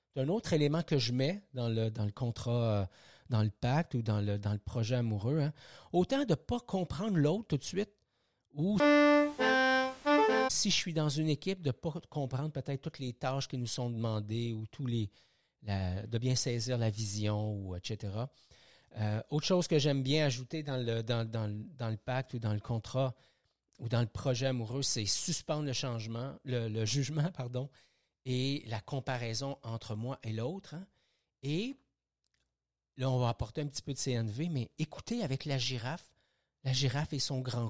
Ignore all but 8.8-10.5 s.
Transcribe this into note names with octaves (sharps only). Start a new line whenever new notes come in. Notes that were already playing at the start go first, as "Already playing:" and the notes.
Already playing: D4
A3 C4
D4
A4
A3 C4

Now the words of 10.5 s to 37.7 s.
si je suis dans une équipe, de ne pas comprendre peut-être toutes les tâches qui nous sont demandées ou tous les de bien saisir la vision ou etc. Euh, autre chose que j'aime bien ajouter dans le, dans, dans, dans, le pacte ou dans le contrat ou dans le projet amoureux, c'est suspendre le changement, le, jugement, pardon, et la comparaison entre moi et l'autre. Hein. Et là, on va apporter un petit peu de CNV, mais écoutez avec la girafe, la girafe et son grand